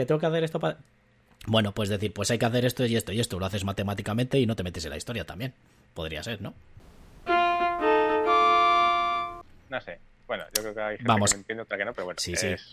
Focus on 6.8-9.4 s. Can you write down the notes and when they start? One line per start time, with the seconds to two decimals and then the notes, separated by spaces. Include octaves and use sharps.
7.27 F4
7.80 D#4 A4
8.25 F4 D6